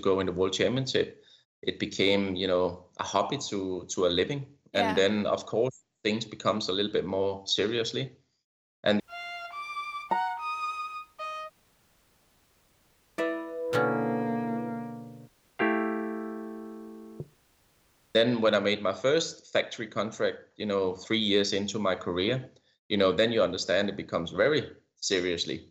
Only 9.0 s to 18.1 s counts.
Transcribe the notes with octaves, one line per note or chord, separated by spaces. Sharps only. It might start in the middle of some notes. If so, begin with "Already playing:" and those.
F5
D6
F#5 A#5
D#6
D#5
E4 B4 D5 E5
B2 D3 A#3 C#4
A3 E4 G4 F5